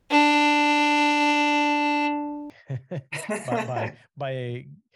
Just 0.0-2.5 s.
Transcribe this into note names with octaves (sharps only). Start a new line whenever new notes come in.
D4